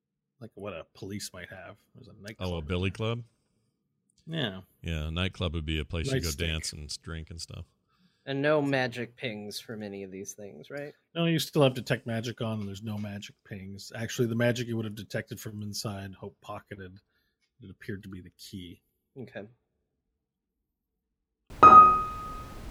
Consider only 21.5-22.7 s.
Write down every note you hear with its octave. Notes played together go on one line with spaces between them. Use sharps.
D#6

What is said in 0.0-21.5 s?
like what a police might have. There's a nightclub. Oh, a billy club. Yeah, Yeah, a nightclub would be a place you go Nightstick. dance and drink and stuff. And no magic pings from any of these things, right? no, you still have detect magic on, and there's no magic pings. Actually, the magic you would have detected from inside Hope pocketed. It appeared to be the key. Okay.